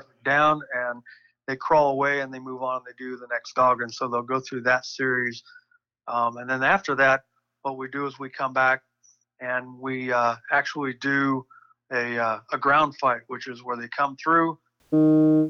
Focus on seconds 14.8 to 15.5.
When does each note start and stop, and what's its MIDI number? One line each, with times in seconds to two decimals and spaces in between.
14.93 15.42 51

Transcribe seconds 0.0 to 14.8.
down, and they crawl away and they move on. And they do the next dog, and so they'll go through that series, um, and then after that, what we do is we come back and we uh, actually do a, uh, a ground fight, which is where they come through,